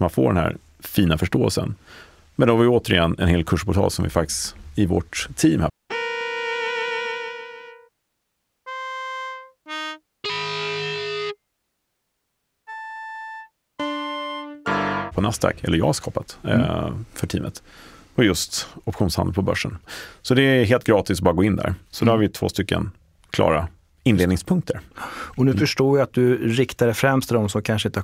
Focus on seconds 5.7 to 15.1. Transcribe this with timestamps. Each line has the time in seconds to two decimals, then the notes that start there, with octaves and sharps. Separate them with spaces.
5.90 A#4 B4
8.67 C5
9.69 D#4
10.25 G#4 B5
12.68 A5
13.80 D4 C6
14.66 G1 G2 A#3 E4 A4 F6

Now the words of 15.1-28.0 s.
på Nasdaq, eller jag har skapat eh, mm. för teamet. Och just optionshandel på börsen. Så det är helt gratis att bara gå in där. Så mm. då har vi två stycken klara inledningspunkter. Och nu förstår jag att du riktar det främst till de som kanske inte har